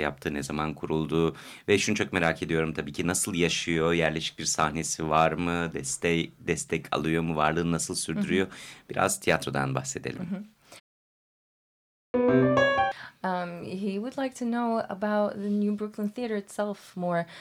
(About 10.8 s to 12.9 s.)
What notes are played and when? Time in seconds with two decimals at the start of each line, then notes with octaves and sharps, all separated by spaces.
12.14 B3
12.28 C3
12.42 D5
12.57 C#5
12.78 G5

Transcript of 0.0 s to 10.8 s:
yaptı, ne zaman kuruldu ve şunu çok merak ediyorum tabii ki nasıl yaşıyor, yerleşik bir sahnesi var mı, destek, destek alıyor mu, varlığını nasıl sürdürüyor? Biraz tiyatrodan bahsedelim.